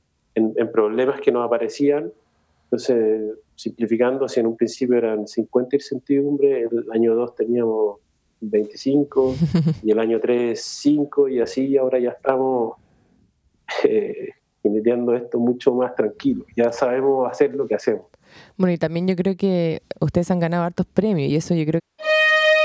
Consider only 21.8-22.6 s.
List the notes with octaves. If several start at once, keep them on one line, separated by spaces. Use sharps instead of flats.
D#5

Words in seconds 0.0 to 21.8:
en, en problemas que nos aparecían. Entonces, simplificando, si en un principio eran 50 incertidumbres, el año 2 teníamos 25 y el año 3 5 y así ahora ya estamos eh, esto mucho más tranquilo, ya sabemos hacer lo que hacemos. Bueno, y también yo creo que ustedes han ganado hartos premios y eso yo creo